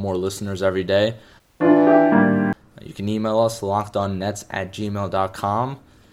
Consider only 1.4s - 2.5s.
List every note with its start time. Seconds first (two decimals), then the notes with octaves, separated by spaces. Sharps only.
1.61 E3 D4 F4
1.86 E4 G4
2.12 G3 A#3